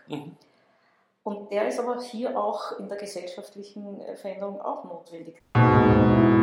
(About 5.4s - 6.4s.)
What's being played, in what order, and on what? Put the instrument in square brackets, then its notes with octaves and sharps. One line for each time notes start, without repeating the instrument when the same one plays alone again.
[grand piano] G#2 [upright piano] B2
[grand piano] G#2
G#2
E4